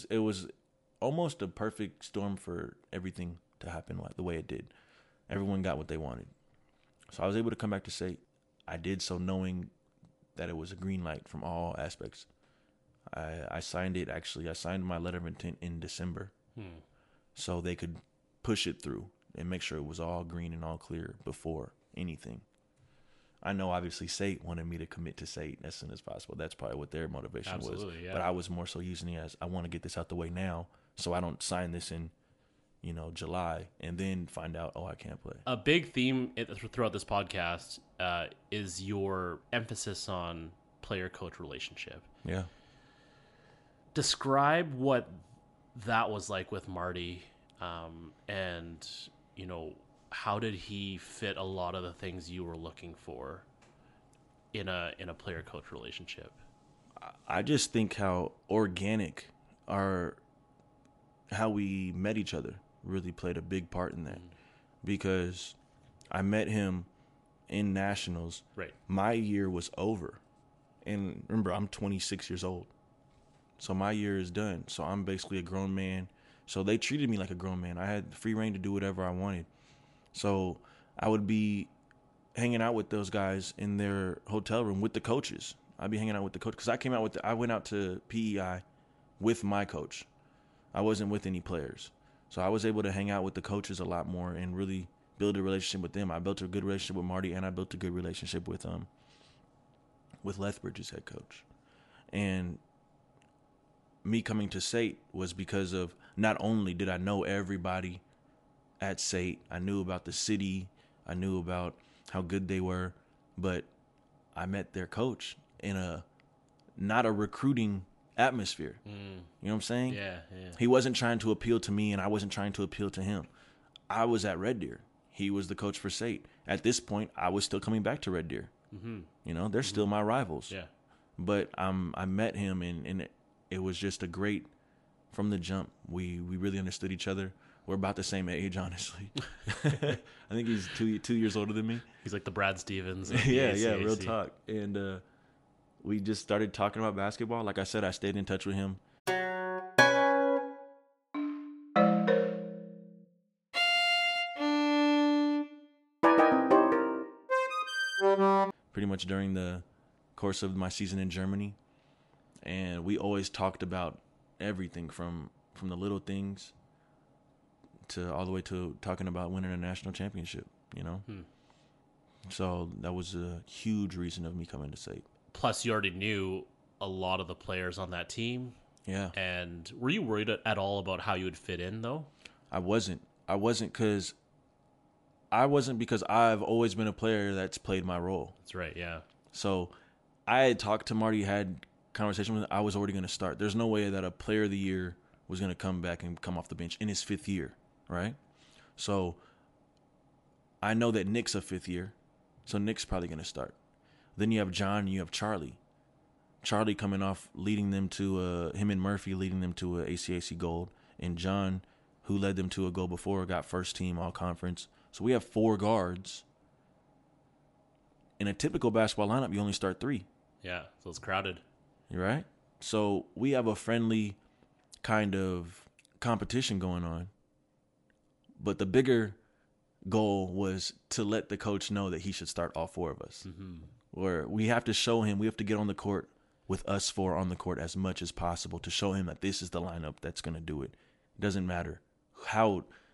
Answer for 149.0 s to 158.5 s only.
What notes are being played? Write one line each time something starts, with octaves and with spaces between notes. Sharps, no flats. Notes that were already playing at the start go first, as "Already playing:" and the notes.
F#3
C#4 B4 G#5
D4
F3 G#3 E4 C5 D5
A#4 C5 C#5
F5
D4
E4 B4 D5 G#5 A#5
D#4 A#4 D#5 G5 G#5
C4
D#4 E4 G4 C5 C#5
A#4
C5
D#6
G6
G3
G3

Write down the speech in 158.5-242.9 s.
pretty much during the course of my season in Germany, and we always talked about everything from from the little things to all the way to talking about winning a national championship. You know. Hmm. So that was a huge reason of me coming to SAIT. Plus, you already knew a lot of the players on that team. Yeah. And were you worried at all about how you would fit in, though? I wasn't. I wasn't because I wasn't because I've always been a player that's played my role. That's right. Yeah. So I had talked to Marty, had conversation with. I was already going to start. There's no way that a player of the year was going to come back and come off the bench in his fifth year, right? So I know that Nick's a fifth year, so Nick's probably going to start. Then you have John, and you have Charlie. Charlie coming off leading them to uh, him and Murphy leading them to a ACAC gold, and John, who led them to a goal before, got first team all conference. So we have four guards. In a typical basketball lineup, you only start three. Yeah. So it's crowded. You're right? So we have a friendly kind of competition going on. But the bigger goal was to let the coach know that he should start all four of us. Mm-hmm. Where we have to show him, we have to get on the court with us four on the court as much as possible to show him that this is the lineup that's going to do it. It doesn't matter how